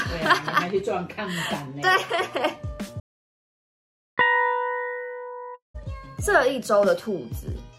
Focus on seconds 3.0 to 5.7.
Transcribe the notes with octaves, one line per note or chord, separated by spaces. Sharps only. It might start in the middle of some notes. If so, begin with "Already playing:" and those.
B4 A#5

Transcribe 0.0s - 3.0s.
对啊，你还去撞看板呢。对，